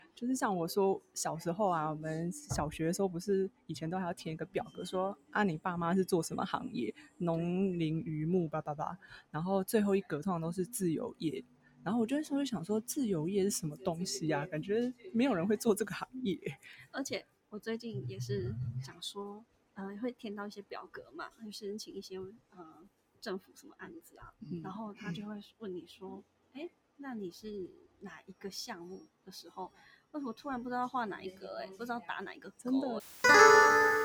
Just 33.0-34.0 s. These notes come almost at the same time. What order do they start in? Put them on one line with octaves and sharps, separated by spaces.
B4 D4 G#4 A4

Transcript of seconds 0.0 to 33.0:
就是像我说小时候啊，我们小学的时候不是以前都还要填一个表格，说啊你爸妈是做什么行业，农林渔牧叭叭叭，然后最后一格通常都是自由业，然后我就稍微想说自由业是什么东西啊？感觉没有人会做这个行业。而且我最近也是想说，呃，会填到一些表格嘛，去申请一些呃政府什么案子啊，然后他就会问你说，哎，那你是哪一个项目的时候？为什么突然不知道画哪一个？哎，不知道打哪一个勾？